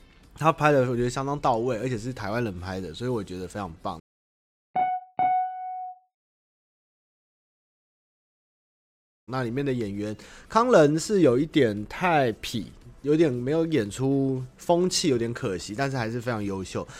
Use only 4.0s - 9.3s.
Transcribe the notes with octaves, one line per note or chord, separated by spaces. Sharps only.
F#5
F#5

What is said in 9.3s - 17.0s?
那里面的演员康仁是有一点太痞。有点没有演出风气，有点可惜，但是还是非常优秀。